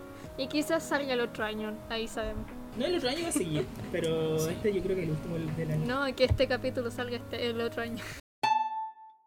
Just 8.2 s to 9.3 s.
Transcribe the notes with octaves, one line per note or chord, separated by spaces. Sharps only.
A5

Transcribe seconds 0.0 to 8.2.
Y quizás salga el otro año, ahí sabemos. No, el otro año va a seguir, pero Sí. este yo creo que el último del año. No, que este capítulo salga este, el otro año.